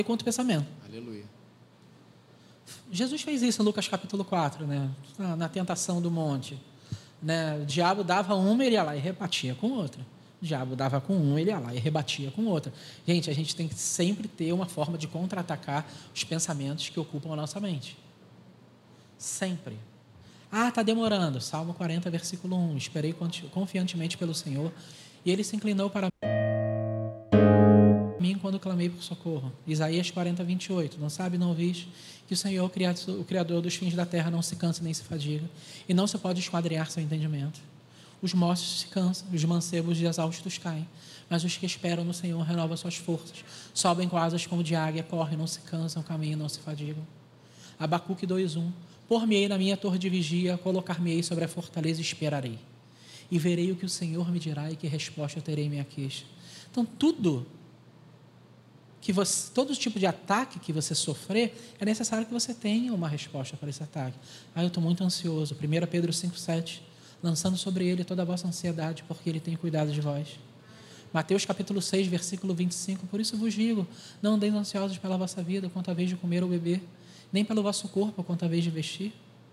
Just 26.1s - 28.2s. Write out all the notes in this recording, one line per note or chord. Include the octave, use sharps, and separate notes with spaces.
A2 D#5
G#2 G#3 A3 D4 D#4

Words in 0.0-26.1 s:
contra o pensamento. Aleluia. Jesus fez isso em Lucas capítulo 4, né? na tentação do monte. Né? O diabo dava uma, ele ia lá e rebatia com outra. O diabo dava com um, ele ia lá e rebatia com outra. Gente, a gente tem que sempre ter uma forma de contra-atacar os pensamentos que ocupam a nossa mente. Sempre. Ah, está demorando. Salmo 40, versículo 1. Esperei confiantemente pelo Senhor e ele se inclinou para